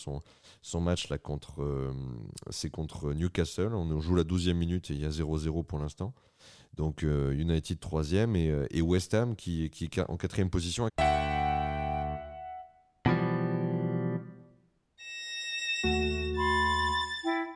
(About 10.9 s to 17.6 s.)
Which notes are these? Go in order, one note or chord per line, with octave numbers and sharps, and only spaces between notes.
D2 E5 F#5 G5
B2 E3 F3 G3
A#6 E7
D#2 A3 F#4
B5 C6 A6
E4 G5